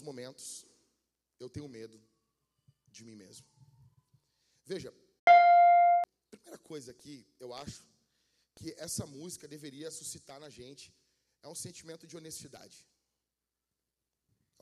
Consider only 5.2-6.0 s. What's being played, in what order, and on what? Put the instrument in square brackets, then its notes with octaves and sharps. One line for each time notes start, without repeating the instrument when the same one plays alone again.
[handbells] F5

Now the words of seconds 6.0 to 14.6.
primeira coisa aqui, eu acho que essa música deveria suscitar na gente é um sentimento de honestidade. É